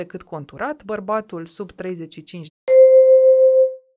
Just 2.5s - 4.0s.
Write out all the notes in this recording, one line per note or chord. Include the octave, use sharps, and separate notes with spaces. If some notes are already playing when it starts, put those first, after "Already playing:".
C5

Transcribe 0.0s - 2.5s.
cât conturat, bărbatul sub 35